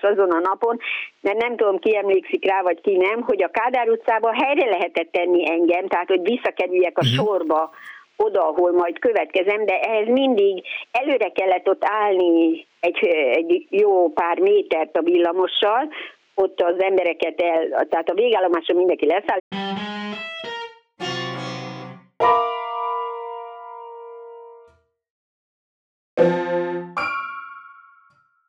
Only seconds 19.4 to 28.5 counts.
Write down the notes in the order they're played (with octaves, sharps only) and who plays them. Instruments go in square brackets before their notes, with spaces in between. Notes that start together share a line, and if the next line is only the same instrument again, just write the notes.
[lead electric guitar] G3
G#3
E5
A#4
[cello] C3 F#3 [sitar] C#4 F4 F#4
[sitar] D#2 B3 C#4
[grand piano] A#4 E5 F5 B5 D6 A#6
[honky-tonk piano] F3 C4
C#6 E6 F6 D7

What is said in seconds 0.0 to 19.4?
azon a napon, mert nem tudom ki emlékszik rá, vagy ki nem, hogy a Kádár utcába helyre lehetett tenni engem, tehát hogy visszakerüljek a uh-huh. sorba, oda, ahol majd következem, de ehhez mindig előre kellett ott állni egy, egy jó pár métert a villamossal, ott az embereket el, tehát a végállomáson mindenki leszáll,